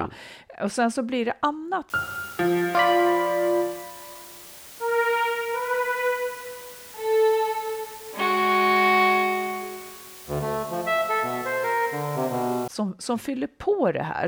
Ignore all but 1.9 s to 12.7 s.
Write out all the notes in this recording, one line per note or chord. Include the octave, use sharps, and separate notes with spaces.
F6
F3
F4 D5 B5
A#4
B4
A4
G#3 F#4
D2
A3
F3
E5
A4
B2
C5
A#4
D3
C3
B2